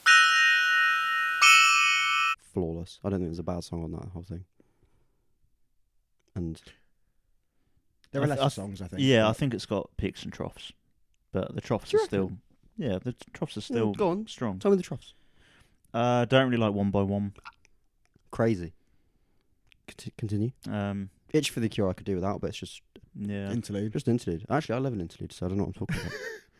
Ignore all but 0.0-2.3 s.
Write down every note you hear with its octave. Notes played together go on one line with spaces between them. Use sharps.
E6 F#6 G6 A#6 D#7 F7
D6 E6 C#7 D#7 E7 G7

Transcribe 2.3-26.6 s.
flawless. I don't think there's a bad song on that whole thing. And There are th- lesser I- songs, I think. Yeah, I think it's got peaks and troughs, but the troughs are still. Yeah, the troughs are still Mm, go on. strong. Tell me the troughs. Uh, don't really like one by one. Crazy. Conti- continue. Um, Itch for the Cure I could do without, but it's just yeah, interlude. just an interlude. Actually, I love an interlude, so I don't know what I'm talking about.